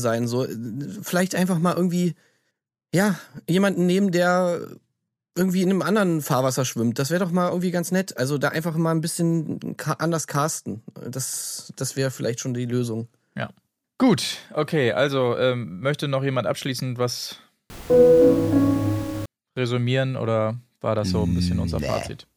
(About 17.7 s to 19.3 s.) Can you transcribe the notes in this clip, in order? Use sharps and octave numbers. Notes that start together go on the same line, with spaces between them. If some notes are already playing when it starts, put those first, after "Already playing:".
E3 B3
E3
C#4
G#2
G#2 C#4
G#2
G#2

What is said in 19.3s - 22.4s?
resümieren oder War das so ein bisschen unser Fazit?